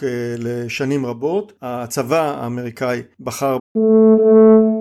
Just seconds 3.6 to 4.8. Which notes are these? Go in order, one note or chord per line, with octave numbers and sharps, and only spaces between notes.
A3
A3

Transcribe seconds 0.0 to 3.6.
אה, לשנים רבות. הצבא האמריקאי בחר